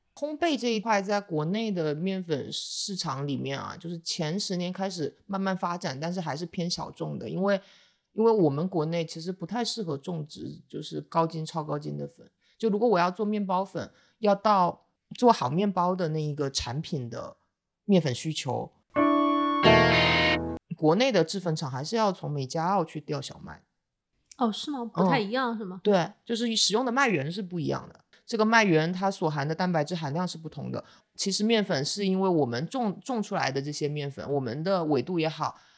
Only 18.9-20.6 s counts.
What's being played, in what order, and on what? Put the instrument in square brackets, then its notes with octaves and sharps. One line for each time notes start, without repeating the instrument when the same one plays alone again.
[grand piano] D4 E4 D5 [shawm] C#6
[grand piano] E2 [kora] B2 A3 [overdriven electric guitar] A#3
[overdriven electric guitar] D#4 F4